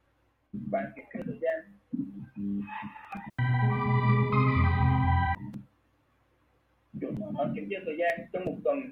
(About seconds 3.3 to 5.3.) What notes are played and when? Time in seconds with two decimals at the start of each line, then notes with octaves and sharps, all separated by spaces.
3.39 B2 G5 B5
3.54 G5 B5
3.62 G#3
3.70 B5 D6
3.85 B2
4.09 G#3
4.32 C3 C6 D#6
4.48 B5 D6
4.55 F2
4.64 G5 B5
4.79 C3
5.03 F2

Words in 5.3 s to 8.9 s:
Chúng kiểm kê thời gian trong một tuần